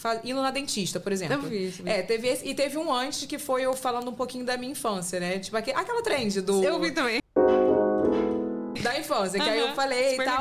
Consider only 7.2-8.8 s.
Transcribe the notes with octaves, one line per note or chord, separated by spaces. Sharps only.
G#3 C4 D#4 F#4
G#3 C4 D#4 F#4
G#3 B3 E4 A4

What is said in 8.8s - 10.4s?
Da infância, que aí eu falei e tal.